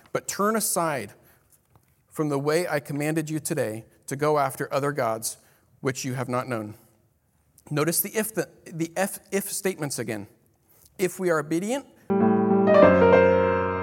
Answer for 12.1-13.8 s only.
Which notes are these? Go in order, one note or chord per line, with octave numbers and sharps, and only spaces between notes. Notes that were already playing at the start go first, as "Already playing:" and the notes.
Already playing: A2 G3
A2
G3
D#5
D5
F#2 C5
A#4
C5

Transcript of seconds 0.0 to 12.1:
but turn aside from the way I commanded you today to go after other gods which you have not known. Notice the if, the, the if, if statements again. If we are obedient,